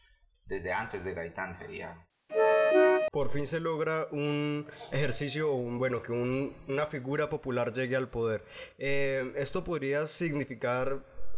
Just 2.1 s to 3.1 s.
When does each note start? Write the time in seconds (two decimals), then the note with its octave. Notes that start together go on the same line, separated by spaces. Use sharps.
2.34 A4 C#5 D#5
2.73 D#4 F#4